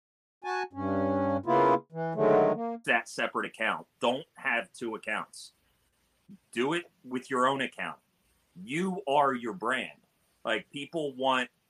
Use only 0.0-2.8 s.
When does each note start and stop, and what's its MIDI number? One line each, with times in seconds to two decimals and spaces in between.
0.44 0.63 66
0.44 0.63 80
0.44 0.63 81
0.73 1.37 43
0.73 1.37 61
1.46 1.74 49
1.46 1.74 58
1.46 1.74 59
1.46 1.74 64
1.46 1.74 65
1.92 2.14 52
2.15 2.52 50
2.15 2.52 51
2.15 2.52 54
2.15 2.52 56
2.15 2.52 57
2.55 2.75 58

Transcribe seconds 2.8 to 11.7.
that separate account. Don't have two accounts. Do it with your own account. You are your brand. Like people want